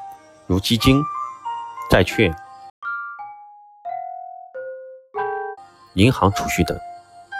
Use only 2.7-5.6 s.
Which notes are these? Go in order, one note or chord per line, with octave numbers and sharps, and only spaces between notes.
D6 F6
G#5
F5 F#5
C5
G#4 A4 G5 G#5 B5 G6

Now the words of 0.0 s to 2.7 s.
如基金、债券、